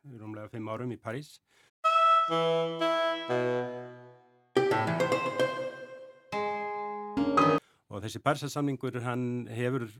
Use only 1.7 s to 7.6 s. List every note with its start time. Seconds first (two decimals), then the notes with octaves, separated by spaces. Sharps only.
1.85 E5
2.30 E3
2.81 E4
3.29 B2
4.57 G4
4.71 A2
4.87 E3
5.00 C5
5.12 C5
5.26 C6
5.39 C5
6.32 G#3
7.17 A#3 C#4 D4
7.37 D#3 E3 D#6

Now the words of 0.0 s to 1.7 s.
rúmlega fimm árum í París